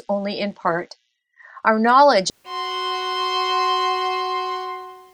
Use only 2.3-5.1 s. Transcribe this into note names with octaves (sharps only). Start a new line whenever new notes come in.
F#4 C6